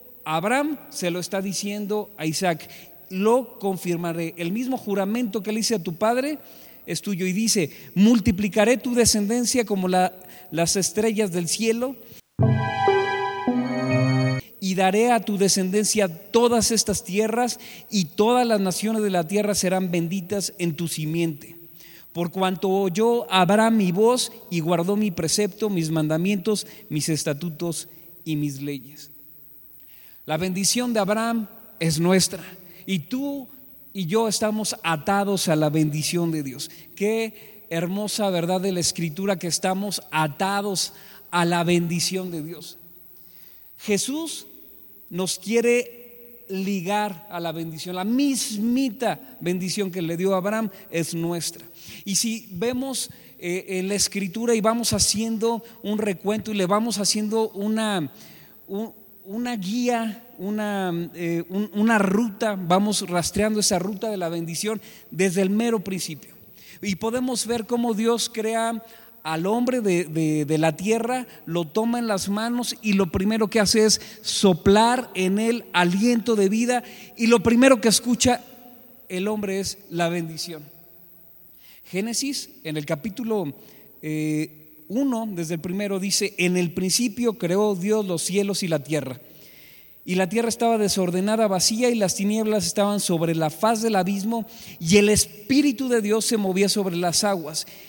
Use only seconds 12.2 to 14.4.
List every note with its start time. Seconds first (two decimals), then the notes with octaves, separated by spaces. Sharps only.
12.39 G#2 C3 A3 G5 G#5 B5
12.88 G4
13.48 C3 B3 D#5 C#7
13.91 A#2 D#7